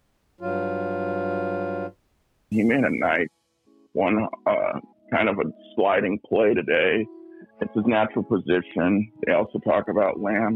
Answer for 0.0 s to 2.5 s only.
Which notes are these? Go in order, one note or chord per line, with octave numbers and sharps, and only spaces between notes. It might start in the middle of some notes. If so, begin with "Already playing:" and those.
G2 F#3 F4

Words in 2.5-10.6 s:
He made a nice one, uh, kind of a sliding play today. It's his natural position. They also talk about Lamb.